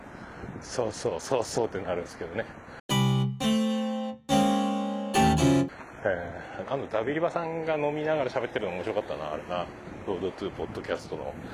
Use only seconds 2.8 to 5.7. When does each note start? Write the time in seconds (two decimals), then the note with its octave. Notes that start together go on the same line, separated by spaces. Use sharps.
2.90 C2 G#5 B5 D6
3.41 A3 C4
4.29 G#3 A#3 C4 C#4
5.14 A1 D#2 A3 G4 G#5 A5
5.37 F#2 C#3 F3 E4 G#5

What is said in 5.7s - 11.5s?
えー、あのダビリバさんが飲みながら喋ってるの面白かったなあれな。ロードトゥーポッドキャストの